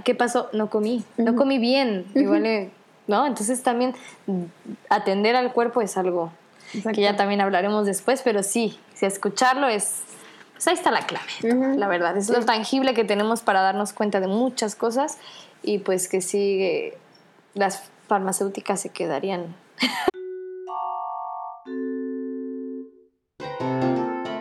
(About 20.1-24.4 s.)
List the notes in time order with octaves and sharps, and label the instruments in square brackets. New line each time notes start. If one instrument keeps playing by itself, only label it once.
[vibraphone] F#4
F5 F#5 A5 A#5 C#6 D6
C4 F#4 A4
[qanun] B4 C5 G5 A#5
C3 A4
A#3 C4 F4
A4
A3 A#4 B5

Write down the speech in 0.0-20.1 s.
¿Qué pasó? No comí, no comí bien. Igual, ¿no? Entonces también atender al cuerpo es algo que ya también hablaremos después, pero sí, si escucharlo es... Pues ahí está la clave, la verdad. Es lo tangible que tenemos para darnos cuenta de muchas cosas y pues que sí, las farmacéuticas se quedarían